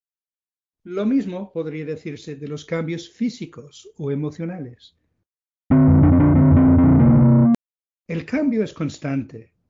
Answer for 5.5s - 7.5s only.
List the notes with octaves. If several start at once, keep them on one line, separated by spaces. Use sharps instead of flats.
D3 C4
F2
F2 D4
C4
D3 D4
D3 C4
F2
C4
F2
C4
D3
C3 A#3
C3